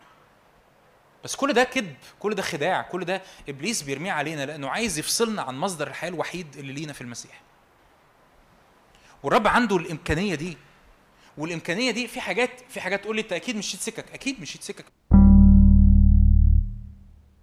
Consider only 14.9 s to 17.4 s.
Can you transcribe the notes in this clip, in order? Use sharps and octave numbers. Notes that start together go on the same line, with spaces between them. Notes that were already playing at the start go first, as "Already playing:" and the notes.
D1 G3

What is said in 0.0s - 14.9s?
بس كل ده كذب كل ده خداع كل ده إبليس بيرميه علينا لأنه عايز يفصلنا عن مصدر الحياة الوحيد اللي لينا في المسيح. والرب عنده الإمكانية دي. والإمكانية دي في حاجات في حاجات تقول لي أنت أكيد مشيت سكك أكيد مشيت سكك